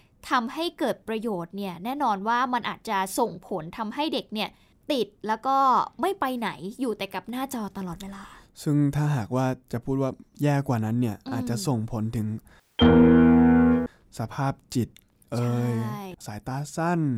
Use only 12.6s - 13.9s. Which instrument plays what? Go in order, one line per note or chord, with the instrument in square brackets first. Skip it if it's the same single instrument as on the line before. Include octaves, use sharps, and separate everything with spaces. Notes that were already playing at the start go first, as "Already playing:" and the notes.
[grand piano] E2 A#4 G7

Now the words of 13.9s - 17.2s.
สภาพจิตเอ่ยใช่สายตาสั้น